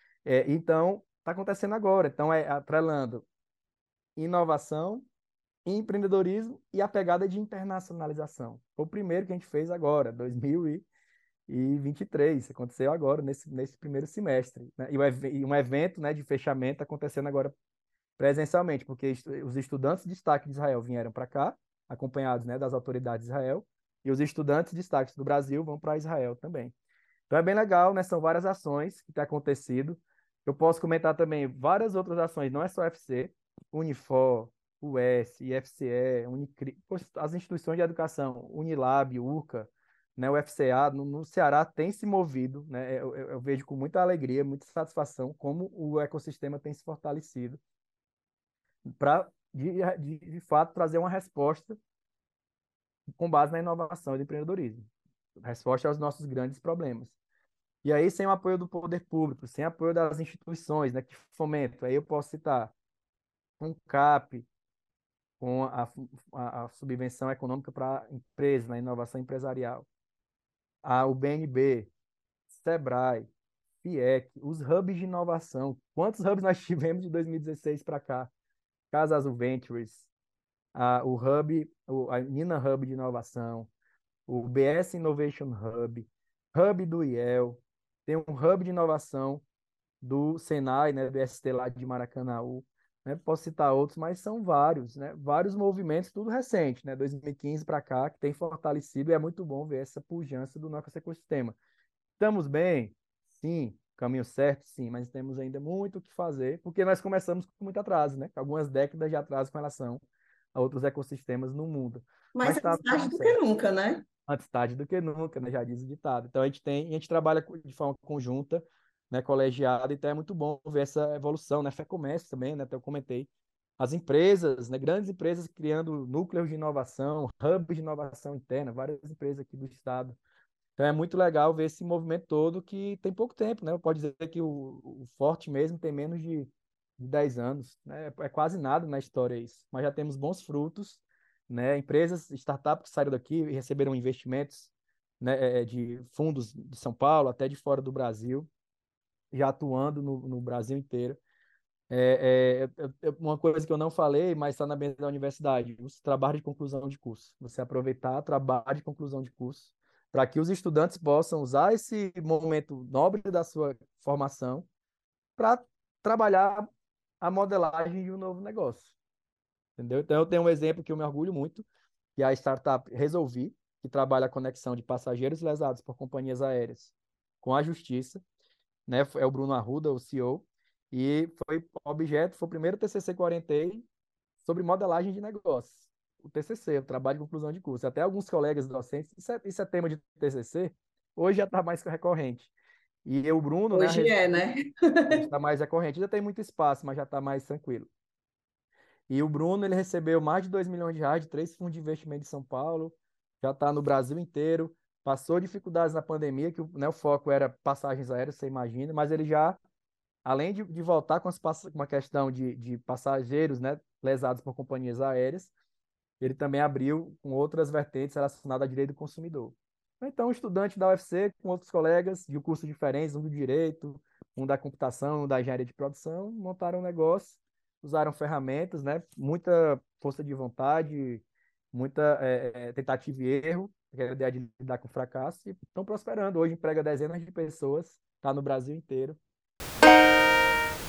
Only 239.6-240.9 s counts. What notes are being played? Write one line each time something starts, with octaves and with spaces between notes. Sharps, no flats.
D#4 A#4 C5 F#5